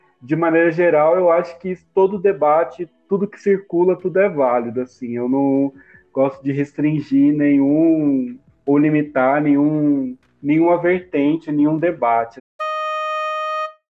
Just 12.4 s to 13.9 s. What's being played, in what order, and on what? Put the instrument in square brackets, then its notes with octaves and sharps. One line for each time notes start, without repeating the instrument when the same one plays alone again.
[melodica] D#5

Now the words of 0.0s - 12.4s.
de maneira geral, eu acho que todo debate, tudo que circula, tudo é válido, assim. Eu não gosto de restringir nenhum ou limitar nenhum, nenhuma vertente, nenhum debate,